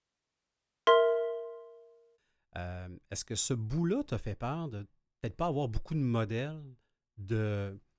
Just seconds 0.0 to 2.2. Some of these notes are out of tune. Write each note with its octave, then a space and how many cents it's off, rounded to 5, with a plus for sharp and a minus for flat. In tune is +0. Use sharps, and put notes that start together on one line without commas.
A#4 +0 E5 +0 C6 +0